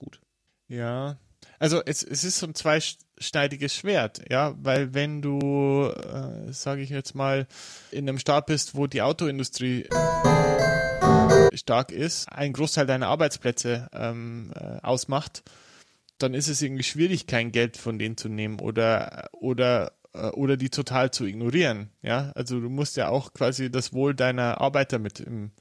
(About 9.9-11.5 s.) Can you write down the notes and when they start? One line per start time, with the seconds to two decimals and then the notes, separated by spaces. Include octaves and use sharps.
9.91 E4 B4
10.25 D3 C4 G#4
10.59 C5 E5
11.02 A1 F#2 F#4
11.29 G#2 G4 A#4 B4 E5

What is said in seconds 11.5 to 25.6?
stark ist, ein Großteil deiner Arbeitsplätze ähm, äh, ausmacht, dann ist es irgendwie schwierig, kein Geld von denen zu nehmen oder oder äh, oder die total zu ignorieren. Ja, also du musst ja auch quasi das Wohl deiner Arbeiter mit im,